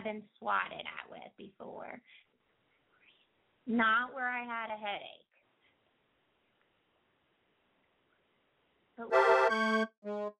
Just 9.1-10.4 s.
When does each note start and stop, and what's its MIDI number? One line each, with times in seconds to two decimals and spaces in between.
9.12 9.48 67
9.12 9.48 70
9.12 9.48 72
9.12 9.48 76
9.12 9.48 81
9.49 9.83 57
9.49 9.83 85
9.49 9.83 91
10.05 10.28 56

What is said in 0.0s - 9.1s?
been swatted at with before. Not where I had a headache, but